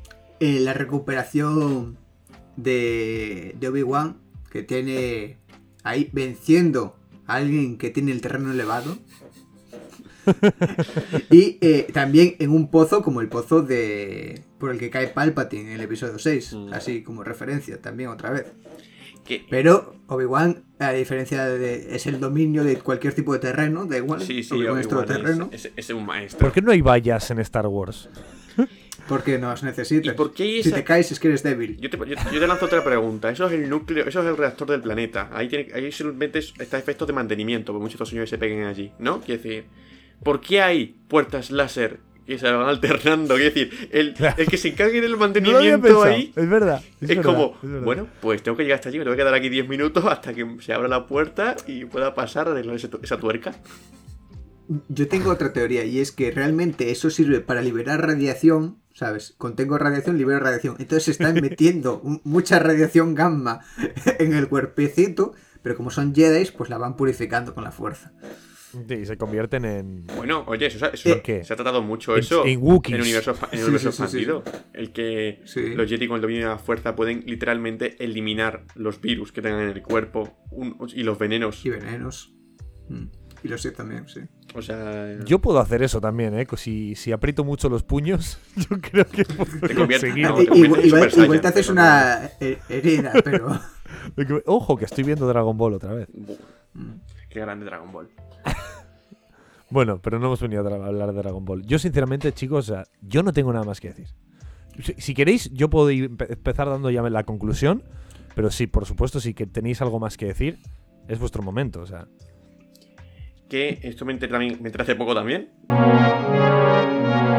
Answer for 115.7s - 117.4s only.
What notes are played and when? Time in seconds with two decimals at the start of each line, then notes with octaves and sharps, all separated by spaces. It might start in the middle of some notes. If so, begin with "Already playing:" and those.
Already playing: B2 A#3 C#4
115.86 A#4
116.22 C#3 G3 C#4 G#4
116.58 A#4
116.94 B2 A#3 C#4 A#4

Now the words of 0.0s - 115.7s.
eh, la recuperación de, de Obi-Wan, que tiene ahí venciendo a alguien que tiene el terreno elevado. y eh, también en un pozo como el pozo de por el que cae Palpatine en el episodio 6, Mm. así como referencia también otra vez. Pero Obi-Wan, a diferencia de. es el dominio de cualquier tipo de terreno, da igual. Sí, sí, Obi-Wan es todo Obi-Wan terreno. es, es- es un maestro. ¿Por qué no hay vallas en Star Wars? Porque nos necesitas. ¿Y por qué Si esa- te caes es que eres débil. Yo te, yo- yo te lanzo otra pregunta. Eso es el núcleo, eso es el reactor del planeta. Ahí, tiene, ahí simplemente es- está efecto de mantenimiento, porque muchos de estos señores se peguen allí, ¿no? Quiero decir, ¿por qué hay puertas láser que se van alternando? Quiero decir, el, el que se encargue del mantenimiento ahí Es verdad. es, verdad, como, es verdad. bueno, pues tengo que llegar hasta allí, me tengo que quedar aquí 10 minutos hasta que se abra la puerta y pueda pasar a arreglar esa tuerca. Yo tengo otra teoría y es que realmente eso sirve para liberar radiación, ¿sabes? Contengo radiación, libero radiación. Entonces se están metiendo mucha radiación gamma en el cuerpecito, pero como son Jedi, pues la van purificando con la fuerza. Sí, se convierten en. Bueno, oye, eso, eso- Eh, ¿qué? se ha tratado mucho En- eso en Wookiees. el universo, en el Sí, universo sí, sí, sí. expandido. El que Sí. los Jedi con el dominio de la fuerza pueden literalmente eliminar los virus que tengan en el cuerpo un- y los venenos. Y venenos. Mm. Y los sé también, sí. O sea, Yo puedo hacer eso también, ¿eh? Si, si aprieto mucho los puños, yo creo que puedo Te convierte- conseguirlo. no, te igual, en igual- te haces una he- herida, pero. Ojo, que estoy viendo Dragon Ball otra vez. qué grande Dragon Ball. Bueno, pero no hemos venido a hablar de Dragon Ball. Yo, sinceramente, chicos, o sea, yo no tengo nada más que decir. Si, si queréis, yo puedo empezar dando ya la conclusión. Pero sí, por supuesto, si que tenéis algo más que decir, es vuestro momento. O sea, Que esto me enteré, también, me enteré hace poco también.